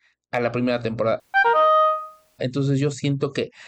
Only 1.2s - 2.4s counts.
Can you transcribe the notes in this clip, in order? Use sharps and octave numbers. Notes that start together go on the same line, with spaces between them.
G5
A#4
D#5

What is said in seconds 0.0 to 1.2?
A la primera temporada.